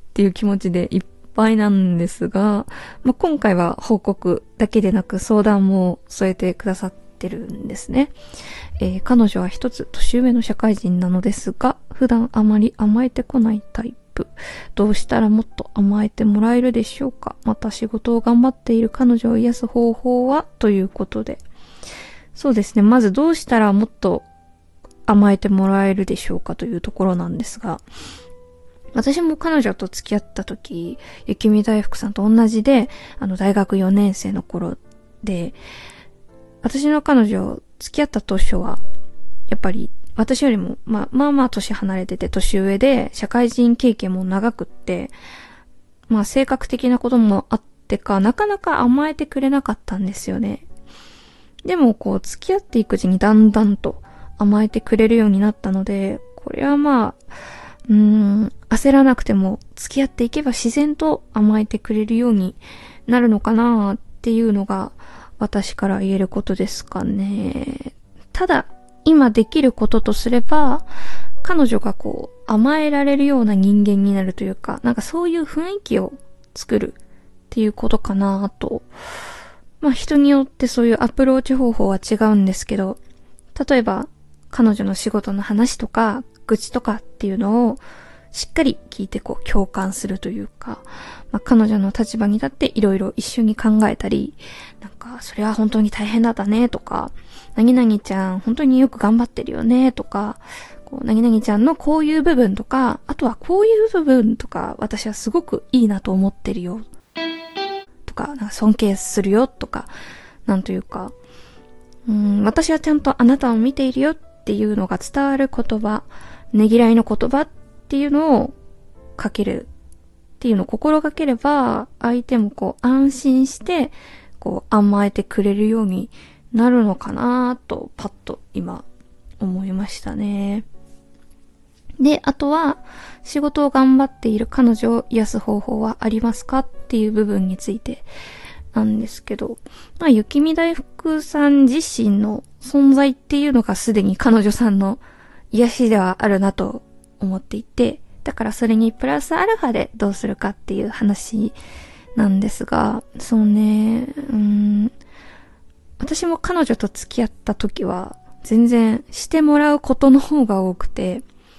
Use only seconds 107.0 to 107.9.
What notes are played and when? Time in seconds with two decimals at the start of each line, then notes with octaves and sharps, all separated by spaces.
107.17 E4
107.57 G4